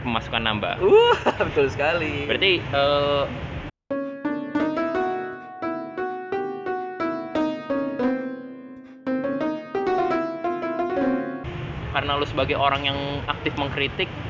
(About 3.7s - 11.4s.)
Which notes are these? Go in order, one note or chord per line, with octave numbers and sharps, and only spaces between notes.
C#4
D4
D4
D#4
E4
F#4
E4
F#4
G4
F#4
E4
D#4
C#4
B3
C4
C4
C#4
D#4
G4
F#4
F4
E4
F4
E4
F4
F#4
C#4
C4